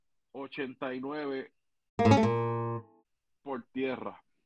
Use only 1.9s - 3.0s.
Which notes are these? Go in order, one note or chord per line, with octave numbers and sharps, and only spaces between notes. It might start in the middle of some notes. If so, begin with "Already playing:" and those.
A#3
A2
C#4
A3
A#2